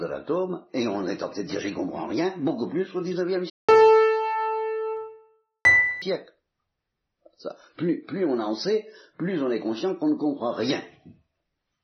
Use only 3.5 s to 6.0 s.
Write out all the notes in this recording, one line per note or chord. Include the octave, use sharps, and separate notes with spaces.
A4
B6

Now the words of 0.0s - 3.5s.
de l'atome, et on est tenté de dire j'y comprends rien, beaucoup plus au XIXe